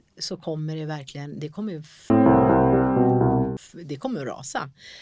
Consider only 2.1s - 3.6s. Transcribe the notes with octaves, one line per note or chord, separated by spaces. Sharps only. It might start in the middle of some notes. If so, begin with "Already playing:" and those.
Already playing: A2 C4
C2
C2
G3
B2
C2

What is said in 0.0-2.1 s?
så kommer det verkligen, det kommer,